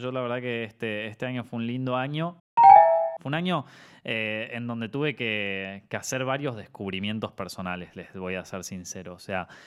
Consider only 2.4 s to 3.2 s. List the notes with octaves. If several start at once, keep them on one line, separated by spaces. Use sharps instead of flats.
A#5
G5
G#5
E5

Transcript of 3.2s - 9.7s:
Fue un año eh, en donde tuve que, que hacer varios descubrimientos personales, les voy a ser sincero. O sea,